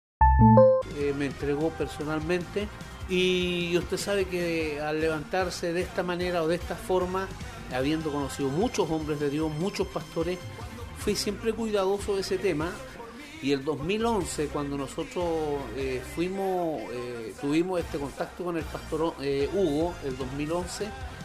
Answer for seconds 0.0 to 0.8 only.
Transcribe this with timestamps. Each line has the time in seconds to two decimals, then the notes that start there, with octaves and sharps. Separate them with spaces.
0.21 C2 A5
0.39 A#2 A3
0.57 C5